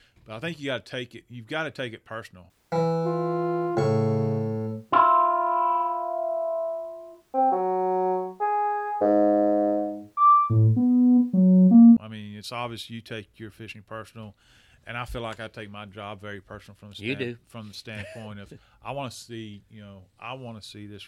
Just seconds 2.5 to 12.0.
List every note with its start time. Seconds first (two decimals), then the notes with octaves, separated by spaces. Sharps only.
2.72 E3
3.06 F4
3.77 A2 C#3 C#6
4.92 E4 F4
7.34 C4
7.52 F#3
8.41 G#4
9.02 G#2
10.17 D6
10.50 A2
10.76 B3
11.33 F#3
11.71 A#3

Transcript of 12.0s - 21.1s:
I mean, it's obvious you take your fishing personal. And I feel like I take my job very personal from the You do. from the standpoint of I want to see you know I want to see this